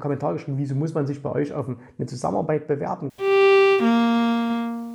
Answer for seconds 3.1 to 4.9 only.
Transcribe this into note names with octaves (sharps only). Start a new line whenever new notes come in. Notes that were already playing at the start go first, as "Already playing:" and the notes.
G4
A#3